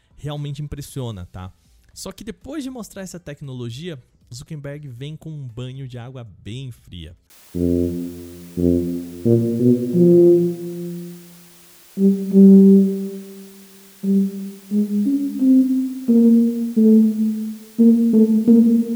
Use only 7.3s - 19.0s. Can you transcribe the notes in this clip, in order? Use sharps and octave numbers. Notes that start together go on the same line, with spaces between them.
F2
F2
A#2
B2
F3
G3
G3
G3
G#3
C#4
C4
A#3
A3
A#3
A3
A#3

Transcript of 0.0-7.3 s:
Realmente impressiona, tá? Só que depois de mostrar essa tecnologia, Zuckerberg vem com um banho de água bem fria.